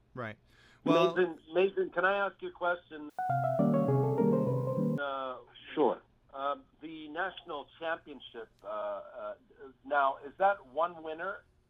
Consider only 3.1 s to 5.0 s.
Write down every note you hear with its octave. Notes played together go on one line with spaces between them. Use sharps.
F#5
C3 F5
E5
D#3 G3 A#3 C#4 D5
C#5
C3 G#4
A4
D#3 G3 A#3 C#4 A#4
C5
C3 B4
C5
D#3 G3 A#3 C#4